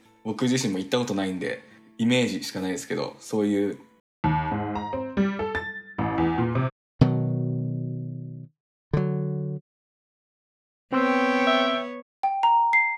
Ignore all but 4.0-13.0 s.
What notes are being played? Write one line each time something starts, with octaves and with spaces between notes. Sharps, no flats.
D#2
G#2
A#5
C4
G3
A4
A6
A1
E2
A#2
C3
B2 D#3 F#3
D3 F#3
B3 C4 C#5 G5 C6 E6
E5
G5
A#5
C7